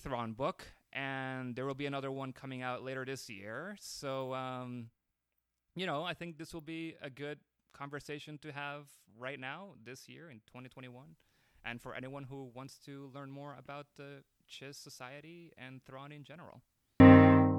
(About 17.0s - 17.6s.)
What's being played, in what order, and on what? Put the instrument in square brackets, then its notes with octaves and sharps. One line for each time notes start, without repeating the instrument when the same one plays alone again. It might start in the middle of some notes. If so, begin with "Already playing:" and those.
Already playing: [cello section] G2 D#3 C4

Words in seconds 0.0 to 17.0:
Thrawn book, and there will be another one coming out later this year. So, um, you know, I think this will be a good conversation to have right now, this year in 2021. And for anyone who wants to learn more about the Chiss Society and Thrawn in general.